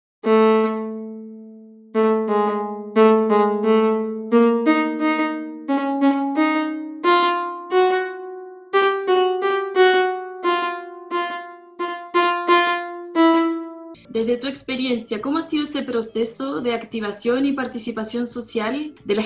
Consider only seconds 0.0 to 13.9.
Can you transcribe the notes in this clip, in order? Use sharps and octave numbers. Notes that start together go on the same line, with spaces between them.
A3
A3
G#3
A3
G#3
A3
A#3
D#4
D#4
C#4
C#4
D#4
F4
F#4
G4
F#4
G4
F#4
F4
F4
F4
F4
F4
E4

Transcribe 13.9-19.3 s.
Desde tu experiencia, ¿cómo ha sido ese proceso de activación y participación social de las